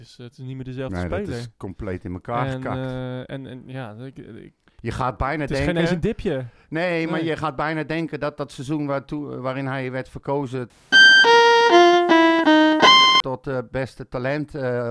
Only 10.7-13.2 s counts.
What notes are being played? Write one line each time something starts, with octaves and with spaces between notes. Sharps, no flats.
G6
A#4
F4
E4
D#4
C6